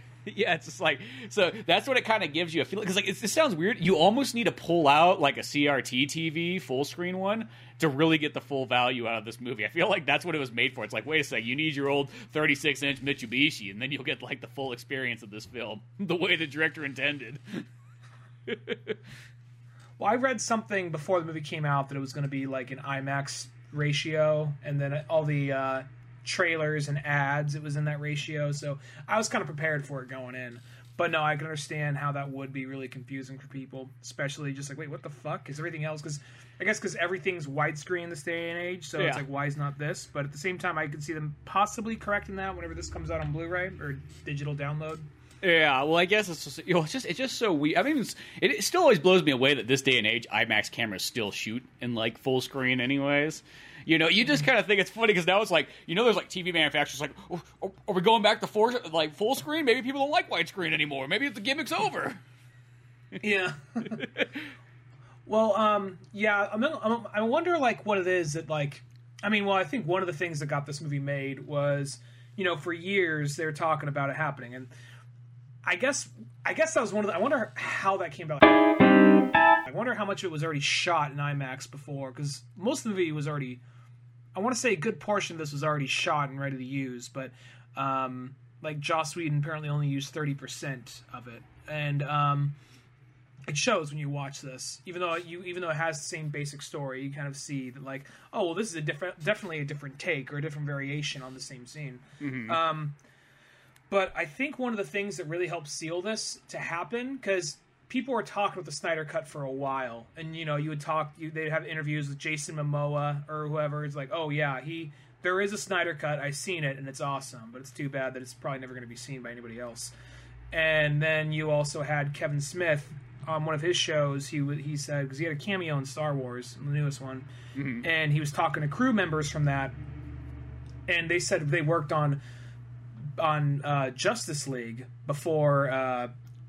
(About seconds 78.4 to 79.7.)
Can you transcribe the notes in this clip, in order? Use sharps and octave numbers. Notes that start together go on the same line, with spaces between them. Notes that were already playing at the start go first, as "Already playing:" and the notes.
D#4 E4 G#4 D5
G3 C4 D4 D#4 G4
E4 G#5 A5